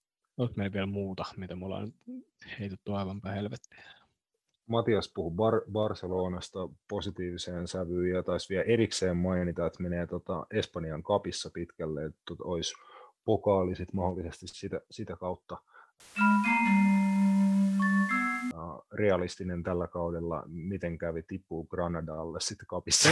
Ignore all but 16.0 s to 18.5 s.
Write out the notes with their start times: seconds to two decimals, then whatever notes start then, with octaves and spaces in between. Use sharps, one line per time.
16.16 G#3 B5 F6 E7
16.44 A#3 A#5 C7 D#7
16.65 G3
17.80 C#6 A6
18.09 B3 E6 G#6 C7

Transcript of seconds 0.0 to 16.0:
Onko meillä vielä muuta, mitä me ollaan heitetty aivan päin helvettiin? Matias puhui Bar- Barcelonasta positiiviseen sävyyn ja taisi vielä erikseen mainita, että menee tota Espanjan kapissa pitkälle, että tota olisi pokaalisit mahdollisesti sitä, sitä kautta